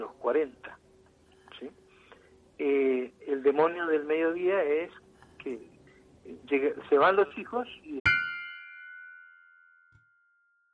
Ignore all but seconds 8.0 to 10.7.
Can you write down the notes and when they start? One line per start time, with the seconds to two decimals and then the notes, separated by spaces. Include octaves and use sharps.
8.06 F6 F#6 C7 D7 F#7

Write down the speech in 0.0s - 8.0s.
los 40. ¿sí? Eh, el demonio del mediodía es que se van los hijos y